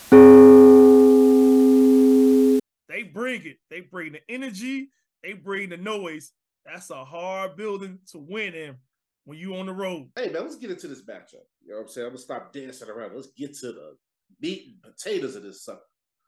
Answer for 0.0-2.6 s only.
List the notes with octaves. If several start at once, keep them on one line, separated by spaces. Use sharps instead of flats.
C4 G#4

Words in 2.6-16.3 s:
They bring it. They bring the energy. They bring the noise. That's a hard building to win in when you on the road. Hey man, let's get into this matchup. You know what I'm saying? I'm gonna stop dancing around. Let's get to the meat and potatoes of this sucker.